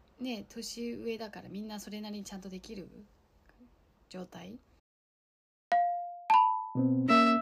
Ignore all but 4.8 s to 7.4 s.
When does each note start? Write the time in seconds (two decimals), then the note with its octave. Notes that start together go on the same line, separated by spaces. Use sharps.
5.72 F5
6.30 A5 B5
6.75 B2 B3 C4
7.09 A#3 C#4 E5